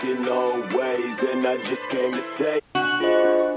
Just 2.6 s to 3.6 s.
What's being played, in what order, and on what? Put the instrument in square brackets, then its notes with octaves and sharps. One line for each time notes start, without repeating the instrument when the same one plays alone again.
[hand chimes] D4 [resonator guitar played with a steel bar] F#4
[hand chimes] F4 G#4 C5 D#5
D4